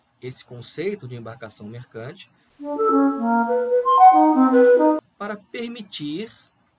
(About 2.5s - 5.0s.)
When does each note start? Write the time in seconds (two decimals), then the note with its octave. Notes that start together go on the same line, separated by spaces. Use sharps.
2.60 D4
2.77 A4
2.91 C#4
3.17 A#3
3.47 B4
3.70 B4
3.85 C6
3.98 F#5
4.13 D#4
4.34 C4
4.52 B4
4.78 D#4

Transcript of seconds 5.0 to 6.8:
para permitir